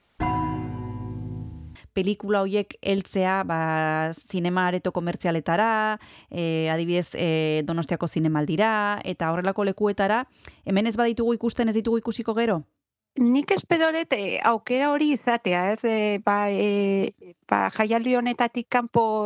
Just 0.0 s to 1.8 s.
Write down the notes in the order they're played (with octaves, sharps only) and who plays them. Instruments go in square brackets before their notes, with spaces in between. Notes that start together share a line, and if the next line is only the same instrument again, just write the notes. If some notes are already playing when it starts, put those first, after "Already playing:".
[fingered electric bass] G#1 D#2 B2 [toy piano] D#4 F#5 B5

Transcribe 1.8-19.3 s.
pelikula hoiek heltzea ba, zinema areto komertzialetara, e, adibidez e, donostiako zinemaldira, eta horrelako lekuetara, hemen ez baditugu ikusten ez ditugu ikusiko gero? Nik esperoret eh, aukera hori izatea, ez? E, ba, e, ba, jaialdi honetatik kanpo